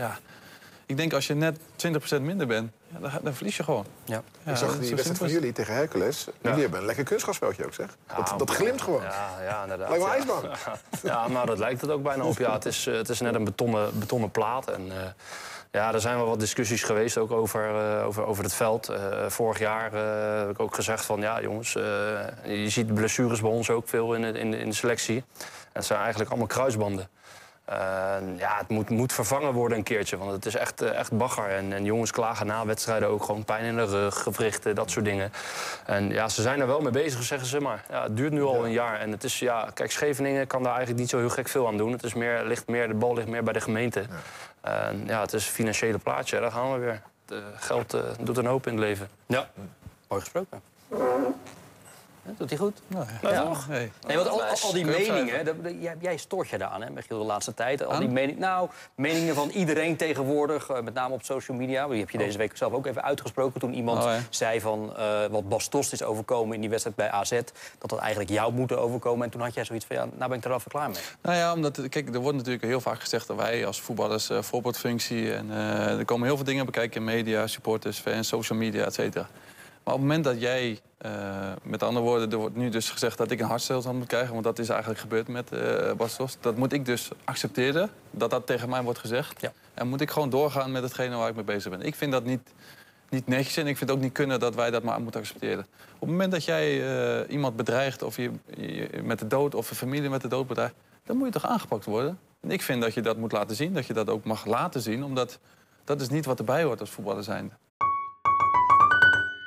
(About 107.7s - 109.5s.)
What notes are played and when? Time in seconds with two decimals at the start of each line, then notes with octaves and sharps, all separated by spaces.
107.81 C#6
108.25 C#6
108.40 C#6
108.54 B5
108.70 C#6
108.80 D6
108.91 F#6
109.02 F#6
109.13 F#6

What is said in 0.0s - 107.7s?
Ja. Ik denk als je net 20% minder bent, ja, dan, dan verlies je gewoon. Ja. Ja, ik zag die wedstrijd van jullie tegen Hercules. Jullie hebben een lekker kunstgrasveldje ook, zeg. Dat, dat glimt gewoon. Ja, ja inderdaad. Lijkt wel ja. ijsbaan. Ja, maar dat lijkt het ook bijna op. Ja, het, is, eh, het is net een betonnen, betonnen plaat. En, eh, Ja, er zijn wel wat discussies geweest ook over, eh, over, over het veld. Eh, vorig jaar eh, heb ik ook gezegd van ja jongens, je ziet blessures bij ons ook veel in de, in in de selectie. En het zijn eigenlijk allemaal kruisbanden. Ja, het moet, moet vervangen worden een keertje, want het is echt, eh, echt bagger. En, en jongens klagen na wedstrijden ook gewoon pijn in de rug, gewrichten, dat soort dingen. En ja, ze zijn er wel mee bezig, zeggen ze maar. Ja, het duurt nu al een jaar. En het is, ja, kijk, Scheveningen kan daar eigenlijk niet zo heel gek veel aan doen. Het is meer, ligt meer, de bal ligt meer bij de gemeente. En ja, het is een financiële plaatje, daar gaan we weer. Eh, geld eh, doet een hoop in het leven. Ja, mooi gesproken. Doet hij goed? Ja, Ja. toch? Hey. Nee, want al, al- die meningen, dat- jij, jij stoort je daaraan, hè, Michiel, de laatste tijd. Al die Aan? mening, nou, meningen van iedereen tegenwoordig, eh, met name op social media. Die heb je deze week zelf ook even uitgesproken toen iemand Oh, ja. zei van eh, wat Bas Dost is overkomen in die wedstrijd bij AZ, dat dat eigenlijk jou moet overkomen. En toen had jij zoiets van, ja, nou ben ik er al even klaar mee. Nou ja, omdat, kijk, er wordt natuurlijk heel vaak gezegd dat wij als voetballers eh, voorbeeldfunctie... en eh, er komen heel veel dingen bekijken in media, supporters, fans, social media, et cetera. Maar op het moment dat jij, eh, met andere woorden, er wordt nu dus gezegd dat ik een hartstilstand moet krijgen... want dat is eigenlijk gebeurd met eh Bas Dost. Dat moet ik dus accepteren, dat dat tegen mij wordt gezegd. Ja. En moet ik gewoon doorgaan met hetgene waar ik mee bezig ben. Ik vind dat niet, niet netjes en ik vind het ook niet kunnen dat wij dat maar moeten accepteren. Op het moment dat jij eh, iemand bedreigt of je, je met de dood of een familie met de dood bedreigt, dan moet je toch aangepakt worden. En ik vind dat je dat moet laten zien, dat je dat ook mag laten zien, omdat dat is niet wat erbij hoort als voetballer zijn.